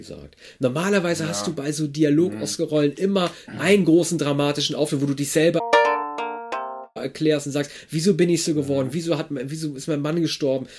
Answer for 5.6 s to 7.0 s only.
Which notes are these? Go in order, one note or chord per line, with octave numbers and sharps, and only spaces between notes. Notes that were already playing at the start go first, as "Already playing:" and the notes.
Already playing: A#3
A#4 D5
D3
A#3
C3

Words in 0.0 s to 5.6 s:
sagt. Normalerweise hast du bei so Dialog-Oscar-Rollen immer einen großen dramatischen Auftritt, wo du dich selber